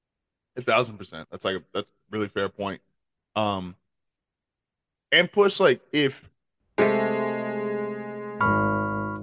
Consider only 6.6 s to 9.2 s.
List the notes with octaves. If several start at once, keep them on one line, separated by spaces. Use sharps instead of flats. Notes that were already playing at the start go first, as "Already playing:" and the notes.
C3 G#3 A3
G#1 B5 C#6 F6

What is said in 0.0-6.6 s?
a thousand percent. That's like a, that's really fair point. Um, and push like if